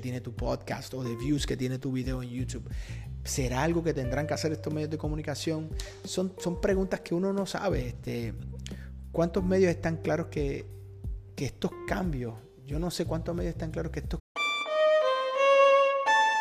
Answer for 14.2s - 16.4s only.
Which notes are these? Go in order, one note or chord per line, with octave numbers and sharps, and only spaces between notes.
D6
D#5
C5
C#5
A5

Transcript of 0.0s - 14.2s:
tiene tu podcast o de views que tiene tu video en YouTube. ¿Será algo que tendrán que hacer estos medios de comunicación? Son, son preguntas que uno no sabe. Este, ¿Cuántos medios están claros que, que estos cambios yo no sé cuántos medios están claros que estos